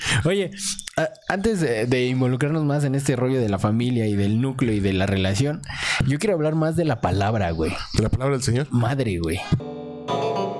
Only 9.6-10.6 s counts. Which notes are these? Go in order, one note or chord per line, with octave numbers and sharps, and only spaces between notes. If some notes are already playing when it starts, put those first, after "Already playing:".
Already playing: E2 D3
D2 C#3 E3 B3
A3
G3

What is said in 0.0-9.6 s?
Oye, a- antes de, de involucrarnos más en este rollo de la familia y del núcleo y de la relación, yo quiero hablar más de la palabra, güey. De la palabra del Señor. Madre, güey.